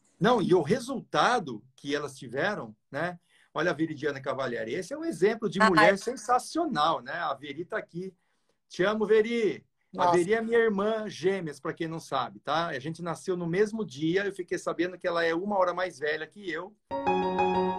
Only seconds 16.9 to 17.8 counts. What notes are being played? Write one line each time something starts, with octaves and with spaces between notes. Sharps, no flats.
C#4 A#5
F#3 G#5
F#3 A#5
F#3 G#5
F#3 A#5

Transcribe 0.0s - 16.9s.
Não, e o resultado que elas tiveram, né? Olha a Viridiana Cavalieri. Esse é um exemplo de ah, mulher sensacional, né? A Veri está aqui. Te amo, Veri. Nossa. A Veri é minha irmã gêmeas, para quem não sabe, tá? A gente nasceu no mesmo dia. Eu fiquei sabendo que ela é uma hora mais velha que eu